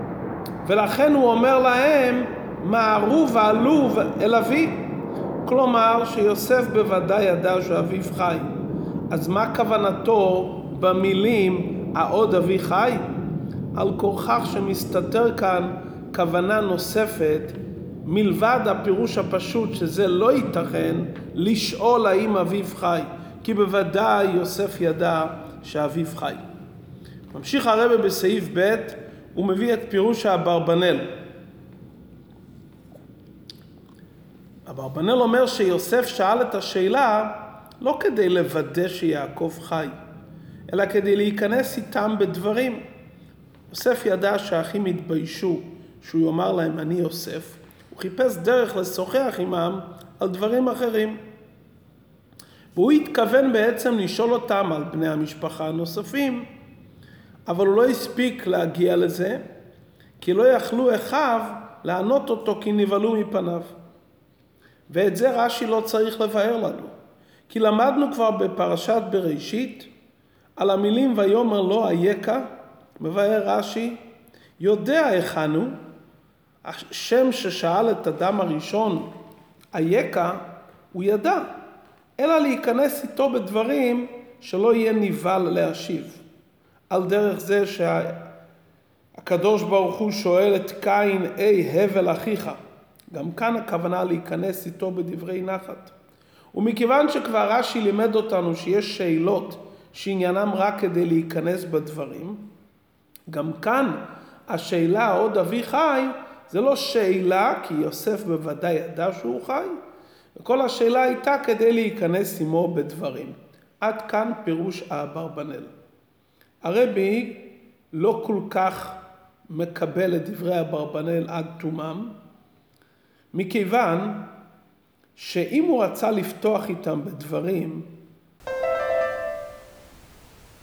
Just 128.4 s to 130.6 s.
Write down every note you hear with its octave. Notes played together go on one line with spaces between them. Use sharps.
C5
E5
C5
D5
E5
D5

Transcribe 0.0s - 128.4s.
ולכן הוא אומר להם מהרו ועלו אל אבי. כלומר שיוסף בוודאי ידע שאביו חי. אז מה כוונתו במילים העוד אבי חי? על כורכך שמסתתר כאן כוונה נוספת מלבד הפירוש הפשוט שזה לא ייתכן לשאול האם אביו חי כי בוודאי יוסף ידע שאביו חי. ממשיך הרבה בסעיף ב' הוא מביא את פירוש האברבנל אברבנאל אומר שיוסף שאל את השאלה לא כדי לוודא שיעקב חי, אלא כדי להיכנס איתם בדברים. יוסף ידע שהאחים התביישו שהוא יאמר להם אני יוסף, הוא חיפש דרך לשוחח עמם על דברים אחרים. והוא התכוון בעצם לשאול אותם על בני המשפחה הנוספים, אבל הוא לא הספיק להגיע לזה, כי לא יכלו אחיו לענות אותו כי נבהלו מפניו. ואת זה רש"י לא צריך לבאר לנו. כי למדנו כבר בפרשת בראשית על המילים ויאמר לו אייכה, מבאר רש"י, יודע היכן הוא, השם ששאל את אדם הראשון אייכה, הוא ידע, אלא להיכנס איתו בדברים שלא יהיה נבהל להשיב. על דרך זה שהקדוש ברוך הוא שואל את קין, אי הבל אחיך, גם כאן הכוונה להיכנס איתו בדברי נחת. ומכיוון שכבר רש"י לימד אותנו שיש שאלות שעניינם רק כדי להיכנס בדברים, גם כאן השאלה עוד אבי חי זה לא שאלה כי יוסף בוודאי ידע שהוא חי, וכל השאלה הייתה כדי להיכנס עמו בדברים. עד כאן פירוש האברבנאל. הרבי לא כל כך מקבל את דברי אברבנאל עד תומם, מכיוון שאם הוא רצה לפתוח איתם בדברים,